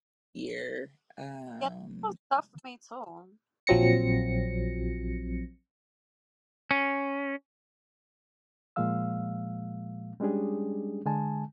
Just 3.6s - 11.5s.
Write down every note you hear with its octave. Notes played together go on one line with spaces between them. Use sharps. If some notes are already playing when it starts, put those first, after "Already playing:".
A#1 F3 F#3 C4 A#6 C#7
C#4
A#2 F3 G#3 A#3 F5 E6
G3 G#3 C#4 D4 G4 G#4
D3 G#3 G#5 A5